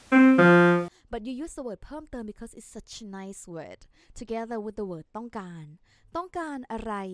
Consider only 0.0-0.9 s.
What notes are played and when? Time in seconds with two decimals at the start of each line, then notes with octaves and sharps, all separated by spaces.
0.12 C4
0.38 F3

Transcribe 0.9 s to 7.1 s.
but you use the word เพิ่มเติม because it's such a nice word together with the word ต้องการ ต้องการอะไร